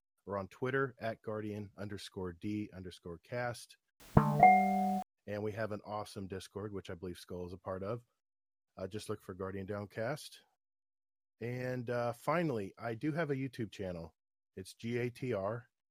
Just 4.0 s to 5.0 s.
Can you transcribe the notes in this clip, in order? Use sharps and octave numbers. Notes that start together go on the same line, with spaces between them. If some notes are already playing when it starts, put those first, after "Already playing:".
D3 G#3 A3
G3 F5 F#5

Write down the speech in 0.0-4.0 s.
or on Twitter at guardian underscore D underscore cast.